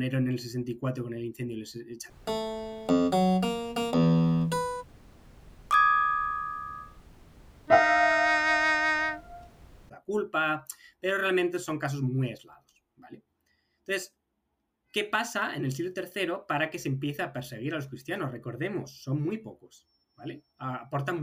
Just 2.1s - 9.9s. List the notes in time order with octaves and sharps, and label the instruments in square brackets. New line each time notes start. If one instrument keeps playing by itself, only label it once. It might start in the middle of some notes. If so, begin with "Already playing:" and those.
[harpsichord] A3
F2
F#3
A#3
A#3
E2
B4
[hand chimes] D6 D#6 G#6
[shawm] D#4 [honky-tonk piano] E5 F5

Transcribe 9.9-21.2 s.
la culpa, pero realmente son casos muy aislados, ¿vale? Entonces, ¿qué pasa en el siglo III para que se empiece a perseguir a los cristianos? Recordemos, son muy pocos, ¿vale? Aportan